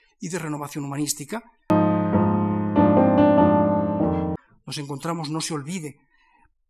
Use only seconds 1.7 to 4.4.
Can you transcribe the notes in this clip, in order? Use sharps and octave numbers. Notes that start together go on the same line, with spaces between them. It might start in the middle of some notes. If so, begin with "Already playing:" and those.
Already playing: G#2 F3 D#4
G#2 F3
G#2 F3 D4
C4
D4
G#2 F3 D4
F2 D#3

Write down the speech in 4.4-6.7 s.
nos encontramos, no se olvide,